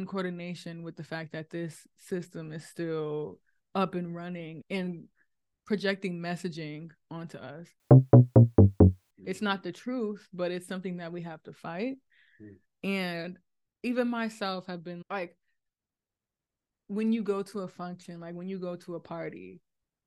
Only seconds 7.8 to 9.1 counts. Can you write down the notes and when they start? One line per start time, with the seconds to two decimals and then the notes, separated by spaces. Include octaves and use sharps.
7.91 C3
8.13 B2
8.36 A#2
8.58 G2
8.80 F#2